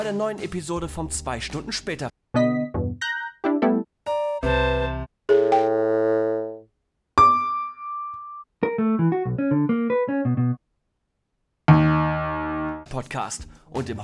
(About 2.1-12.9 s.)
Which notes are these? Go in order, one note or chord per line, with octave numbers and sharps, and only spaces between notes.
B2 D3 B3 D#5 B6
E2 G2 B2
A#5 F#6 G6 A#6
D4 E4 G4
G3 A3 B3 E4 G4 A4
D5 A#5
C2 C3 E3 B4 C5 A5
A2 G#4
G5
D6
A#4
A3
E3
F#4
B1
C#4
D3
A#3
B4
C#4
B2
B2
D#2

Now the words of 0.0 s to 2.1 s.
der neuen Episode vom 2 Stunden später